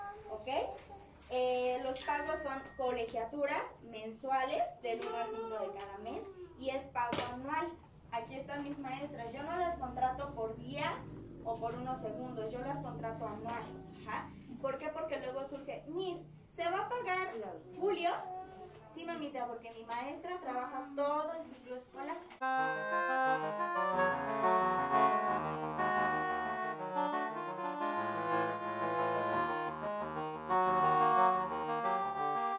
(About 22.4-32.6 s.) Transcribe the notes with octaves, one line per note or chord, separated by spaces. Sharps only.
C4 C5
D#3
G#3
F4
C4
D#3
G#3
F4
F#3 D5
E2
C#5
C#3
A3
F#3 F#4
E2
C#3
A3
G#3
D#2
D#3
D#2
G#3 F#4
D#2
D#3
D#2
A3
D#3
F#3
D4
A3 F#4
D#3
F4
F#3
F4
D4
G#3 F4
A2
E3
A2
G#3
A2
E3
A2
G#3
D#2
D#3
D#2
G#3
D#2
D#3
D#2
F#3 F#4
D#2
D#3
A#3
F#3
D#2
D#3
A#3
F#3 G4
D2
D3
A#3